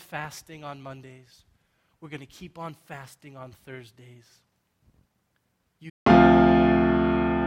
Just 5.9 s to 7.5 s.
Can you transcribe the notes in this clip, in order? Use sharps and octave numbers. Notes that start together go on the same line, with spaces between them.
D2 C3 F3 F5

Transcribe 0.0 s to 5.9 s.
fasting on Mondays. We're going to keep on fasting on Thursdays. You